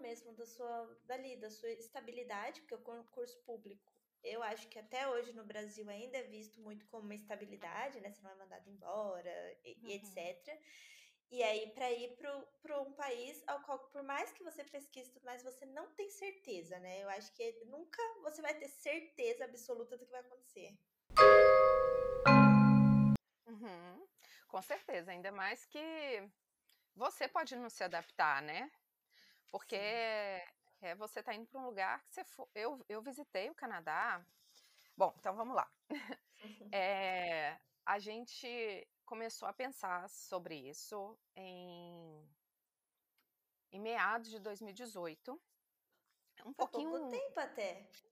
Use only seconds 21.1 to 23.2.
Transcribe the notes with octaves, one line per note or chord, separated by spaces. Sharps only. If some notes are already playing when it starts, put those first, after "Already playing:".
G#4 B4 C5 D#5 C#6 D#6
C#3 G#3 C4